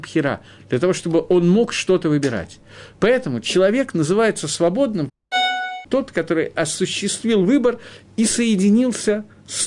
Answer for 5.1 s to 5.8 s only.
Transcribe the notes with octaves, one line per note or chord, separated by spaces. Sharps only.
F#5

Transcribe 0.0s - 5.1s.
пхера, для того, чтобы он мог что-то выбирать. Поэтому человек называется свободным